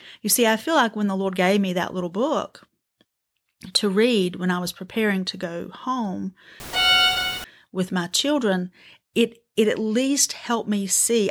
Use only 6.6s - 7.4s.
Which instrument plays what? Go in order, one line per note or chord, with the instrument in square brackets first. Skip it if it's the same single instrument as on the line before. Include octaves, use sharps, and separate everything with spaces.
[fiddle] F#5 F6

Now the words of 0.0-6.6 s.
You see, I feel like when the Lord gave me that little book to read when I was preparing to go home